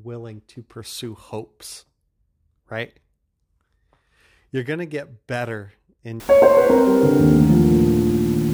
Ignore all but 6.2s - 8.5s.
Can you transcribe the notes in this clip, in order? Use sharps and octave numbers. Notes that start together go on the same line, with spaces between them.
C#5
C5
B4
C4 A#4
G3
D3
D#2
A3
F3
A#2